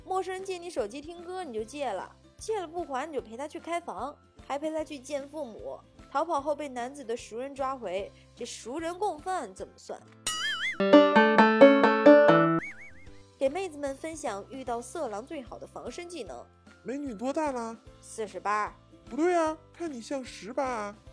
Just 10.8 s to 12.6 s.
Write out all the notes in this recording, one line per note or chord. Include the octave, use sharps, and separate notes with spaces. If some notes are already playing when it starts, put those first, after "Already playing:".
Already playing: G3
D4
A3
A3
C#4
A3
D4
E3